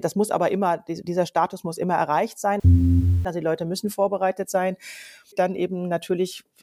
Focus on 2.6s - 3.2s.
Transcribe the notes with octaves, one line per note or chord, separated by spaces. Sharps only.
F2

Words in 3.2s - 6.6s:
Also die Leute müssen vorbereitet sein. Dann eben natürlich